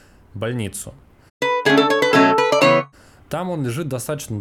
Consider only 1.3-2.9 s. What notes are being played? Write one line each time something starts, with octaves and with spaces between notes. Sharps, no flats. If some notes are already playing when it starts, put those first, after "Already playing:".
B4
D3 A3 C#4 G#4
A4
C#5
B4
B2 F#3 A3 C#4 A4
B4
D5
C#3 E3 B3 C#5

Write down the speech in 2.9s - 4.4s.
Там он лежит достаточно